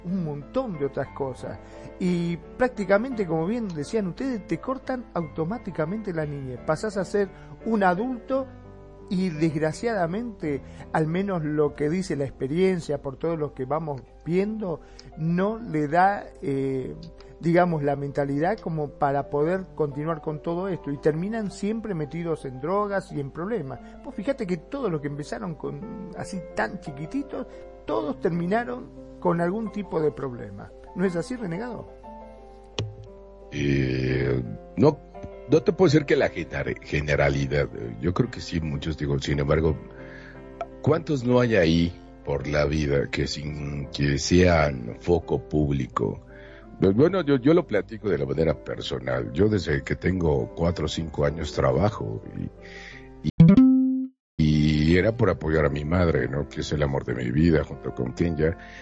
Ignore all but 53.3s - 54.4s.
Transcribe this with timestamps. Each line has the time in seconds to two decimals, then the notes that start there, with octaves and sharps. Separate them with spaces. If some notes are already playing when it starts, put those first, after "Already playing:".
53.40 E3
53.48 G3
53.57 C4